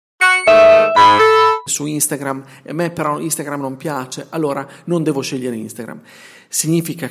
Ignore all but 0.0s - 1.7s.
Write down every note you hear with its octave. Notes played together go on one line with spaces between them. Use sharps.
F#4 C#7
G#2 D#3 A3 E5
G#2 B5
A4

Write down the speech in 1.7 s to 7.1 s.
su Instagram e a me però Instagram non piace, allora non devo scegliere Instagram. Significa